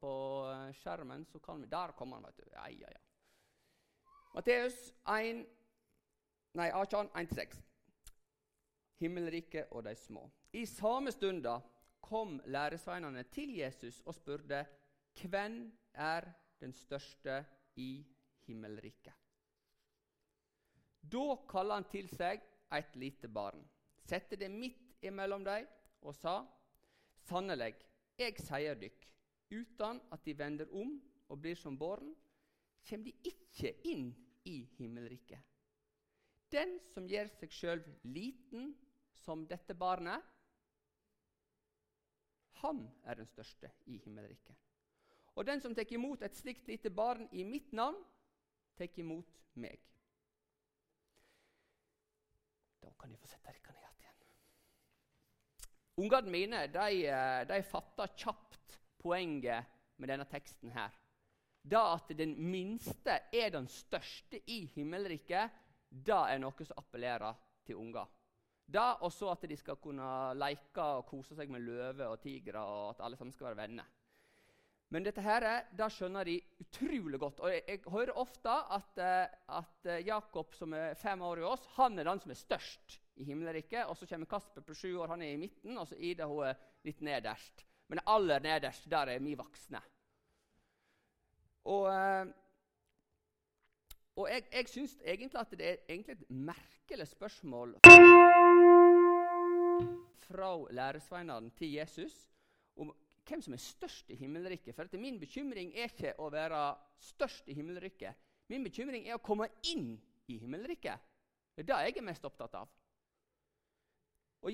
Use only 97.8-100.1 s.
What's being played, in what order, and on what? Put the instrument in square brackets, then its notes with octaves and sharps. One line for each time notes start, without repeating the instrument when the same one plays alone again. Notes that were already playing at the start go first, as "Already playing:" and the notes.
[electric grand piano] F4 E7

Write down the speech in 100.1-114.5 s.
fra læresveinene til Jesus om hvem som er størst i himmelriket. For min bekymring er ikke å være størst i himmelriket. Min bekymring er å komme inn i himmelriket. Det er det jeg er mest opptatt av. Og